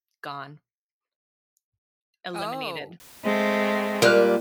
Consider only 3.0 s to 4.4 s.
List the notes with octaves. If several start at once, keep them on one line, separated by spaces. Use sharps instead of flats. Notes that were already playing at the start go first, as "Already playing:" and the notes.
G#3 A3 C4
A#2 G3 A#4 F6 F#6